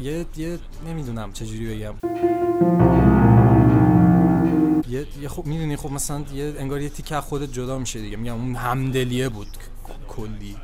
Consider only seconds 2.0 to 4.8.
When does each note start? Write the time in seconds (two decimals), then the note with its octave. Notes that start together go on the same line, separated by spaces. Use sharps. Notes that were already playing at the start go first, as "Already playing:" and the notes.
2.03 F4
2.23 F4
2.42 F4
2.61 F3
2.79 C2
2.99 G#3
3.18 A#2
3.37 C2
3.57 D#3
3.75 F2
3.95 F2
4.14 D#3
4.33 D#3
4.52 D#3